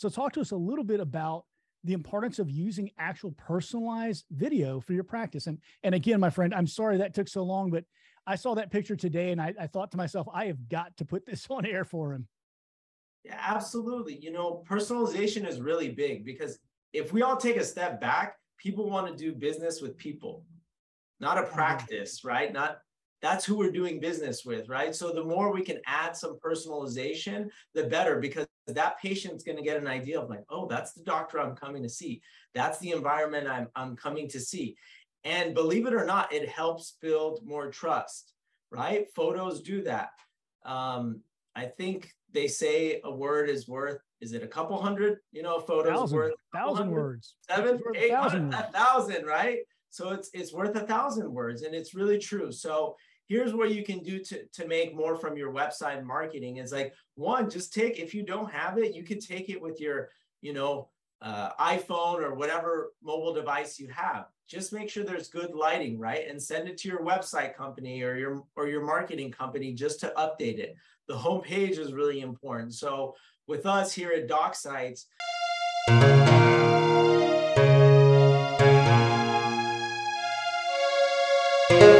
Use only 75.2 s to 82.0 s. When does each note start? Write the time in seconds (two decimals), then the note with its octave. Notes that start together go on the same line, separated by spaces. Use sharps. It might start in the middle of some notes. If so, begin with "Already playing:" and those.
Already playing: F5
75.88 A#2
76.00 C#3 F5
76.26 A#2 D#3
77.04 D#5
77.56 C#3
78.07 F5
78.59 C#3 G#5
78.86 A#2
79.63 G#5
80.14 F5
80.66 C#5
81.70 F3
81.81 G#3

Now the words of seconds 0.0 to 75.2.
So talk to us a little bit about the importance of using actual personalized video for your practice. And and again, my friend, I'm sorry that took so long, but I saw that picture today and I, I thought to myself, I have got to put this on air for him. Yeah, absolutely. You know, personalization is really big because if we all take a step back, people want to do business with people, not a mm-hmm. practice, right? Not that's who we're doing business with, right? So the more we can add some personalization, the better because that patient's going to get an idea of like, oh, that's the doctor I'm coming to see. That's the environment I'm, I'm coming to see. And believe it or not, it helps build more trust, right? Photos do that. Um, I think they say a word is worth, is it a couple hundred, you know, photos thousand, worth thousand words, seven, eight, thousand, a thousand, right? So it's, it's worth a thousand words and it's really true. So here's what you can do to, to make more from your website marketing is like one just take if you don't have it you can take it with your you know uh, iphone or whatever mobile device you have. Just make sure there's good lighting right? And send it to your website company or your or your marketing company just to update it. The homepage is really important. So with us here at DocSites